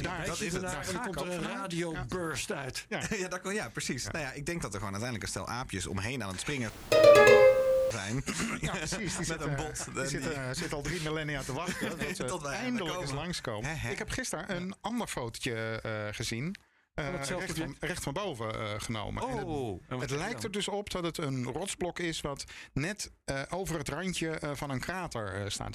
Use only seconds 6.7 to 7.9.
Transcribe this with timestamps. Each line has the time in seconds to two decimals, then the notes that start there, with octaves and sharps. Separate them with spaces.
6.92 D#5
7.04 D5
7.15 G#4
7.27 C5